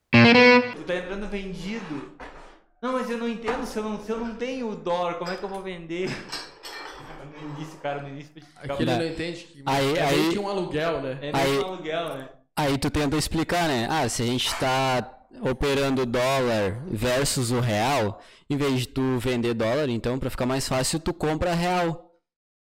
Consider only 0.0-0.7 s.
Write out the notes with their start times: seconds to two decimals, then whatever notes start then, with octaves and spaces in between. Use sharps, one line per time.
0.14 A#2
0.24 A#3
0.35 B3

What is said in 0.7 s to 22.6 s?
Tu tá entrando vendido. Não, mas eu não entendo, se eu não, se eu não tenho o dólar, como é que eu vou vender? No início, cara, no início pra te Não. entende que Aí- é aí- meio que um aluguel, né? É Aí- um aluguel, né? Aí tu tenta explicar, né? Ah, se a gente tá operando dólar versus o real, em vez de tu vender dólar, então, pra ficar mais fácil, tu compra real.